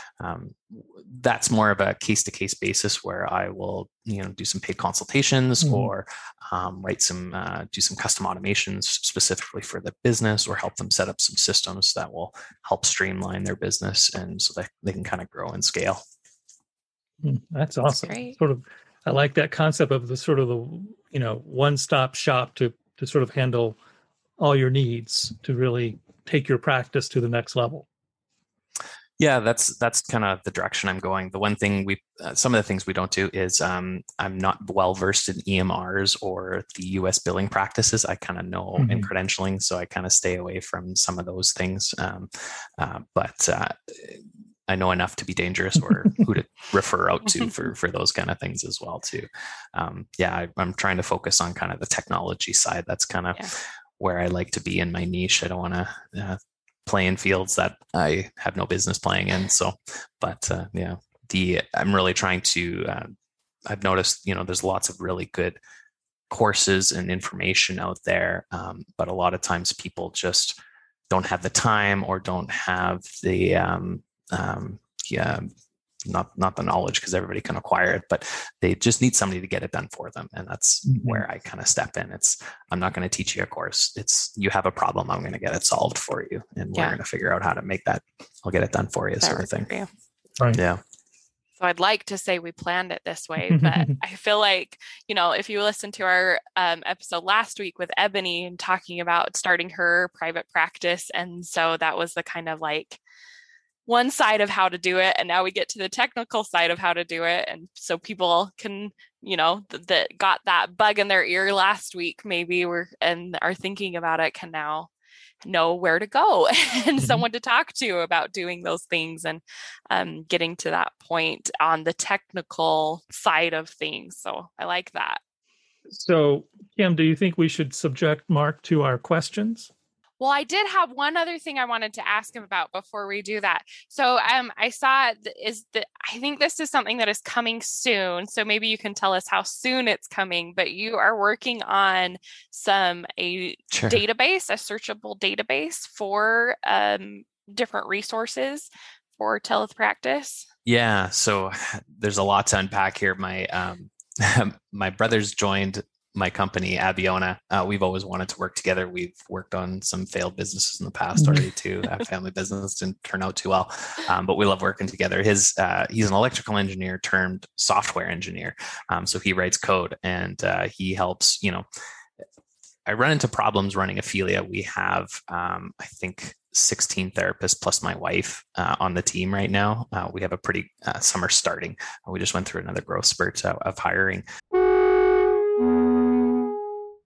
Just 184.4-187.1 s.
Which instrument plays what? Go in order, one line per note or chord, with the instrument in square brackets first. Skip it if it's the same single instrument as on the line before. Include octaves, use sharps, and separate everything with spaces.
[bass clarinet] F#4 [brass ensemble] G#4
[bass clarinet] B3